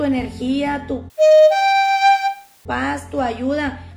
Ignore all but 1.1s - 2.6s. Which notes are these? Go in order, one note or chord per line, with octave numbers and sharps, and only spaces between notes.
D#5
G5